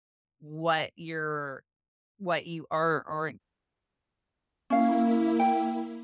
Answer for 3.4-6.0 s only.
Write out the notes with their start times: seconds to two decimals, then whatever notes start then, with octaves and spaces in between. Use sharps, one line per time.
4.70 A#3 C#4 E4 F5
5.39 G5